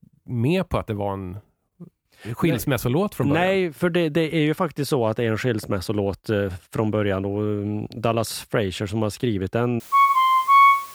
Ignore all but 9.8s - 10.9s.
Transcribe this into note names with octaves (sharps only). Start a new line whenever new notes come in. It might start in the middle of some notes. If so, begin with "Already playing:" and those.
C#6
C#6
C6
C#6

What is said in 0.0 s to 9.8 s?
med på att det var en skilsmässolåt från början. Nej, för det, det är ju faktiskt så att det är en skilsmässolåt eh, från början och mm, Dallas Frazier som har skrivit den.